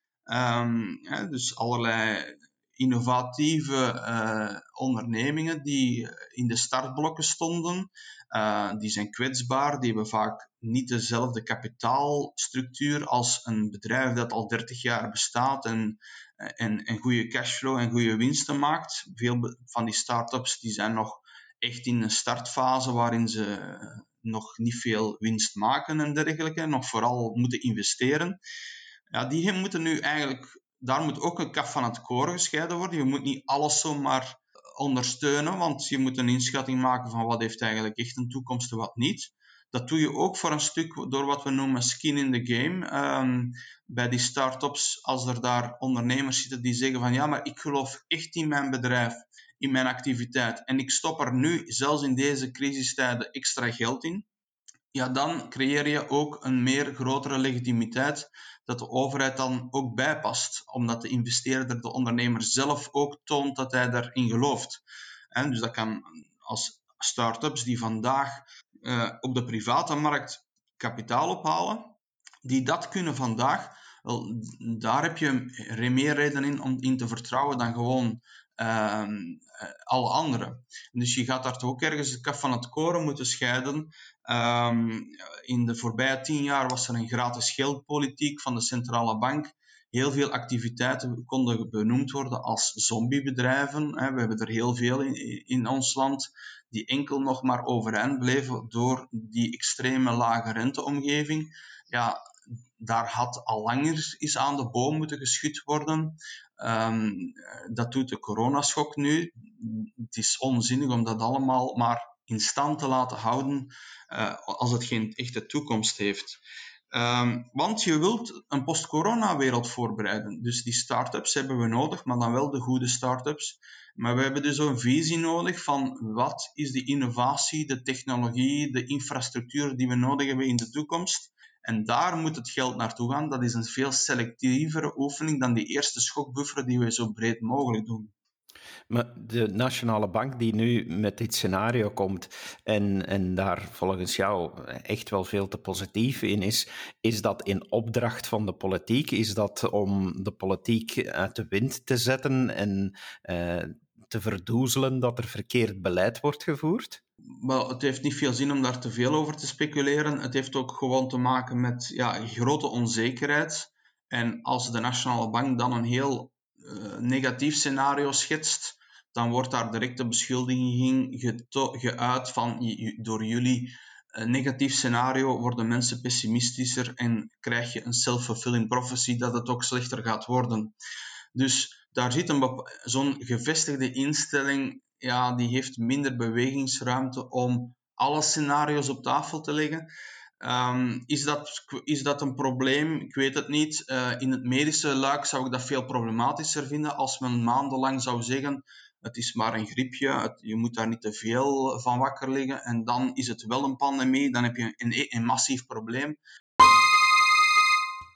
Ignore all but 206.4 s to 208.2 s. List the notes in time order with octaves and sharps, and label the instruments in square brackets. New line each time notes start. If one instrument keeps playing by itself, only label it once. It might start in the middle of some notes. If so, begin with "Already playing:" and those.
[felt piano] C6 [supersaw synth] D#6 C7